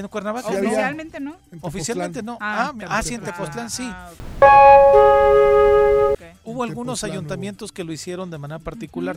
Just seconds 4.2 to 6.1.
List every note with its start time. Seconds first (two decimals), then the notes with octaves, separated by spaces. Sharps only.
4.42 C#5 G#5
4.93 G#4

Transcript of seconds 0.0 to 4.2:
En Cuernavaca. Oficialmente no. Oficialmente no. Ah, ah, sí, en Tepoztlán sí.